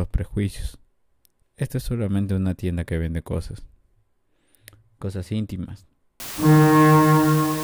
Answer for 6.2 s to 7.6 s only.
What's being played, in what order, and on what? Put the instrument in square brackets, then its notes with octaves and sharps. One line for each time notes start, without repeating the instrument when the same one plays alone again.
[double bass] D#3